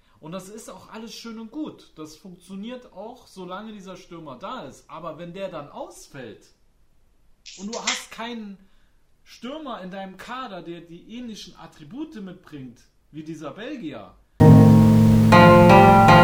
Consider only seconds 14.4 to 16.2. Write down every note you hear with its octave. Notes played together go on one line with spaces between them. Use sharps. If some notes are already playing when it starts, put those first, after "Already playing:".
Already playing: A2 D#3 A3 C4
F3
G3
F3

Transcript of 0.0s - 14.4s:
und das ist auch alles schön und gut. Das funktioniert auch, solange dieser Stürmer da ist. Aber wenn der dann ausfällt und du hast keinen Stürmer in deinem Kader, der die ähnlichen Attribute mitbringt wie dieser Belgier,